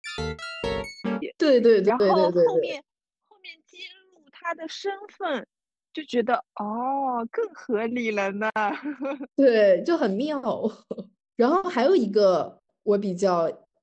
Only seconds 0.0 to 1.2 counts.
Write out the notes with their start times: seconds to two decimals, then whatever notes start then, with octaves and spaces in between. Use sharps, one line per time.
0.04 D#6 F6 A6 D7
0.18 D#2 A4 F5 B6
0.39 E5 F6
0.63 G1 C2 A4 A#4 C#5 B6
0.84 C#7
1.04 G3 A#3 C#4 A4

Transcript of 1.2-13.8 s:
对对对，然后后面后面揭露他的身份，就觉得哦更合理了呢。对，就很妙。然后还有一个我比较